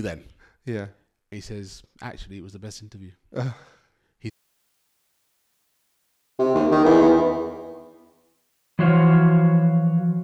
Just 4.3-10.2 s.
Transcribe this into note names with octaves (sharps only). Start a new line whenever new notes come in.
C3
D#2
D#3
E2
E2
E3 F3 F#4 C5 C#5 F5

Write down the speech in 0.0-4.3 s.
then. yeah. He says, actually, it was the best interview. He